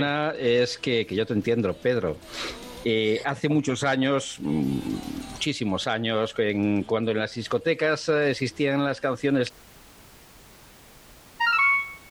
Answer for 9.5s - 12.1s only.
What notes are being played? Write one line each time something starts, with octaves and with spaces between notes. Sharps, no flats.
A#5
F6
E6
C#6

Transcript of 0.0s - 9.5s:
Una es que, que yo te entiendo, Pedro. Eh, hace muchos años, muchísimos años, en- cuando en las discotecas eh, existían las canciones